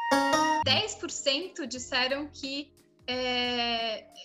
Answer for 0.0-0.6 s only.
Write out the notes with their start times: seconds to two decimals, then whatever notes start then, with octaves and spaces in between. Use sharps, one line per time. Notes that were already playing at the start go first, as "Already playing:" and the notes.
Already playing: A#5
0.12 C#4 C#5
0.33 D#4 D#5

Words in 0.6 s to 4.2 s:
10% disseram que é,